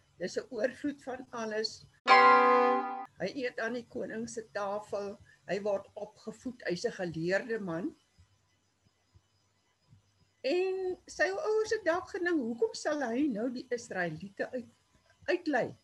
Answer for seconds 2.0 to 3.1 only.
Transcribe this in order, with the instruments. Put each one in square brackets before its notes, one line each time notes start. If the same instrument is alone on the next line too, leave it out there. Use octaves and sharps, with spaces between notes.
[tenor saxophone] B3 [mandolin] C#4 G4 C6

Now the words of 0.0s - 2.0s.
dis 'n oorvloed van alles.